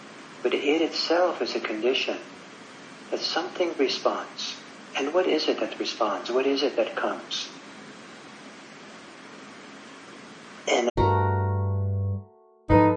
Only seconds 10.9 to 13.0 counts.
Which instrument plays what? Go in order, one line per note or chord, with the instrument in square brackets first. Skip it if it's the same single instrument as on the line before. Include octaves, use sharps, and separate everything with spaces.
[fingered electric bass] G2 [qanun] A3 F#4 A#4
[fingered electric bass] G#2 E3 F3 [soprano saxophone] D#4 [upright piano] A4 B4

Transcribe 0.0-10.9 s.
but it itself is a condition that something responds. And what is it that responds? What is it that comes? And